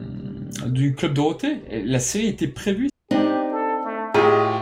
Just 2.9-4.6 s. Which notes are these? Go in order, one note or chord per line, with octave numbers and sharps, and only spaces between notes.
C4 D4 D#4 G4
A4
A3
A2 F4 G4 G#4 D#5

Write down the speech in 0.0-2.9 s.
du club Dorothée. La série était prévue.